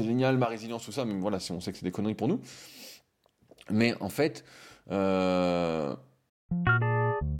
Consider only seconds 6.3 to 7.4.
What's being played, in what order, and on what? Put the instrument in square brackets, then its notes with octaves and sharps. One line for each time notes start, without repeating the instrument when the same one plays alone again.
[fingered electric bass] F3
[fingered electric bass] A#2 [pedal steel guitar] F#4 F6
[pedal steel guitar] G#4 D5 A5
[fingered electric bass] D2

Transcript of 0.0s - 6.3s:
génial, ma résilience, tout ça, mais voilà, si on sait que c'est des conneries pour nous. Mais en fait, euh,